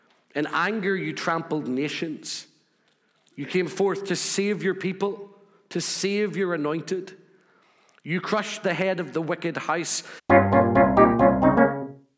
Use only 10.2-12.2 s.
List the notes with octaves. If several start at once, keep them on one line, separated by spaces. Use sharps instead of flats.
G2 C#4 F4
A#2 C#4 F4
C2 C#4 F4
A#2 D#4 G4
C2 C#4 F4
C#3 C4 D#4
A#3 C#4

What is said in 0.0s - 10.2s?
In anger you trampled nations. You came forth to save your people, to save your anointed. You crushed the head of the wicked house,